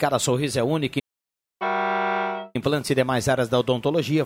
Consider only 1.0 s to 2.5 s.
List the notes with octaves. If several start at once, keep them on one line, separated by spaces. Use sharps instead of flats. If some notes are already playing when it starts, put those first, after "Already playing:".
G3 F#4 A#4 E5